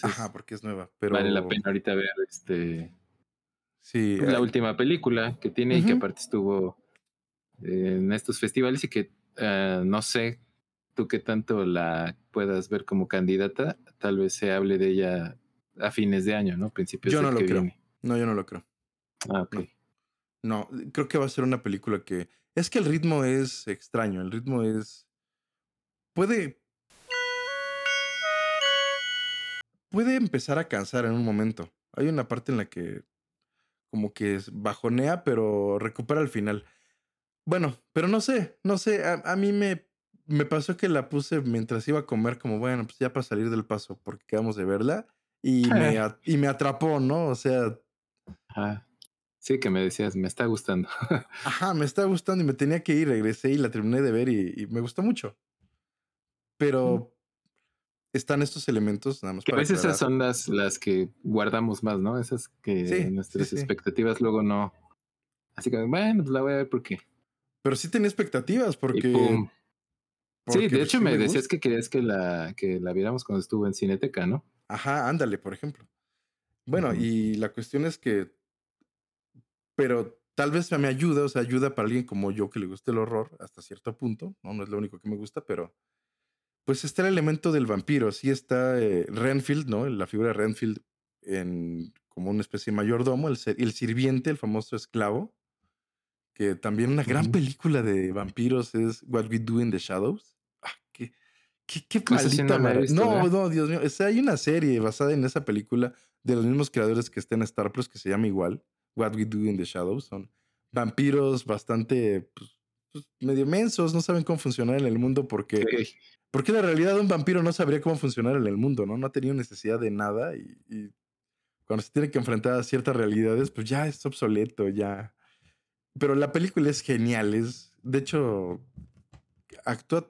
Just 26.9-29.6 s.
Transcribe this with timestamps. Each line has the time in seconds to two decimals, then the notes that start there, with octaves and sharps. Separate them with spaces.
27.11 B4 F#6 B6 F7
27.48 C#5
27.86 F#6 C#7 F7
28.23 D#5
28.61 C#5 F#6 B6 F#7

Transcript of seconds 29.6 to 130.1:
Puede empezar a cansar en un momento. Hay una parte en la que. Como que bajonea, pero recupera al final. Bueno, pero no sé. No sé. A, a mí me. Me pasó que la puse mientras iba a comer, como bueno, pues ya para salir del paso, porque quedamos de verla. Y me, y me atrapó, ¿no? O sea, Ajá. Sí, que me decías, me está gustando. Ajá, me está gustando y me tenía que ir, regresé y la terminé de ver y, y me gustó mucho. Pero están estos elementos, nada más Que a para veces esas aclarar. son las, las que guardamos más, ¿no? Esas que Sí, nuestras sí, sí. expectativas luego no. Así que, bueno, pues la voy a ver porque. Pero sí tenía expectativas porque... porque, sí, de pues, hecho me, decías gusta. que querías que la, que la viéramos cuando estuvo en Cineteca, ¿no? Ajá, ándale, por ejemplo. Bueno, Ujú. y la cuestión es que... Pero tal vez me ayuda, o sea, ayuda para alguien como yo que le gusta el horror hasta cierto punto. No, no es lo único que me gusta, pero... Pues está el elemento del vampiro. Sí está eh, Renfield, ¿no? La figura de Renfield en como una especie de mayordomo, el, el sirviente, el famoso esclavo. Que también una gran película de vampiros es What We Do in the Shadows. Ah, qué, qué, qué sí no visto, No, Dios mío. O sea, hay una serie basada en esa película de los mismos creadores que está en Star Plus que se llama igual. What We Do in the Shadows. Son vampiros bastante, pues, medio mensos, no saben cómo funcionar en el mundo porque, Ok. porque la realidad un vampiro no sabría cómo funcionar en el mundo, ¿no? No ha tenido necesidad de nada y, y cuando se tiene que enfrentar a ciertas realidades, pues ya es obsoleto, ya. Pero la película es genial, es, de hecho, actúa